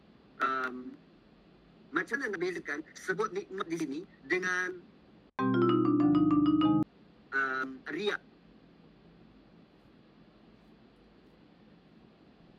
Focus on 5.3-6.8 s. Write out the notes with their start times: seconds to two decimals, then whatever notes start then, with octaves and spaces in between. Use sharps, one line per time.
5.39 B2 G3 C4 G4
5.54 F4
5.62 E4
5.69 D#4
5.85 D4
6.00 D2 D3 F3 D4
6.15 D#4
6.31 D4
6.46 D#4
6.61 C3 D#3 G#3 D#4